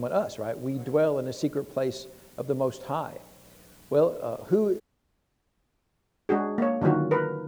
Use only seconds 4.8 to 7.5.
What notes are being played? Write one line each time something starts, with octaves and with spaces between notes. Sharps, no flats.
G#3 D4 F#4 G#4
A#3 C#5
D3 D#3 F#3 F4 F#4
A#4 B4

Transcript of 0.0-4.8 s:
about us, right? We dwell in the secret place of the Most High. Well, uh, who,